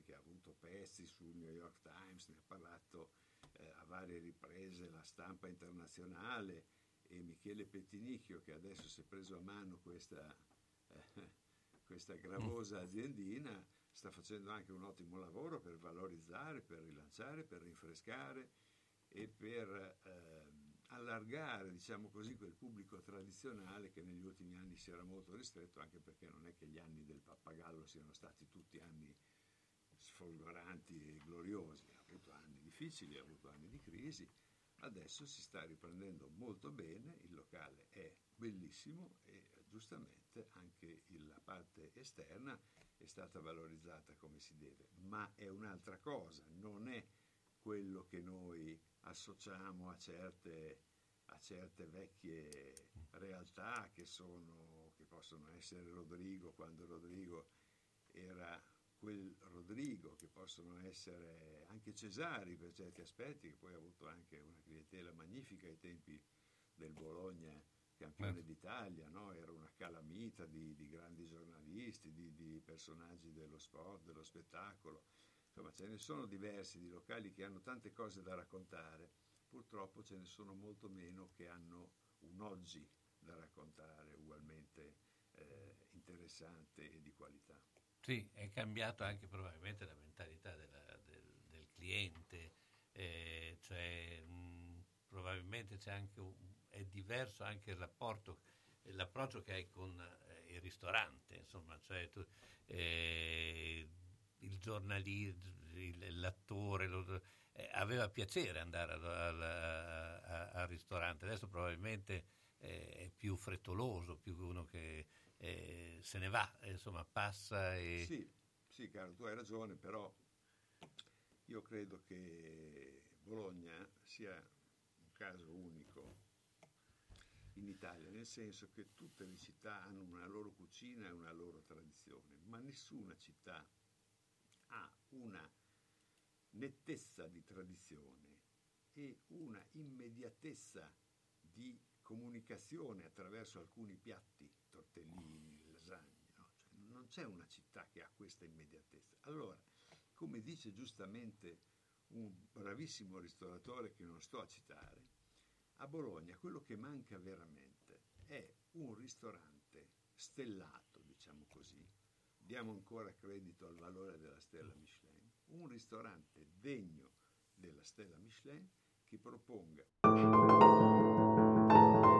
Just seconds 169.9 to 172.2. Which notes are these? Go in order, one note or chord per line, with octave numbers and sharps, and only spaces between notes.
A2 D6
A2
C6
A2
C6
A2 A#5
A2
A2
A2
A2
A2
A5
A2 A#5
A2
C6